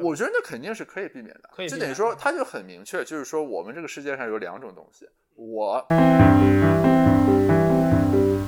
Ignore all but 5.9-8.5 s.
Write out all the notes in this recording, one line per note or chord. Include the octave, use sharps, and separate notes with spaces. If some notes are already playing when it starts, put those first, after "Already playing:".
Already playing: E3
C4
G2
G3
E3
C4
G2
G3
E3
C4
G2
G3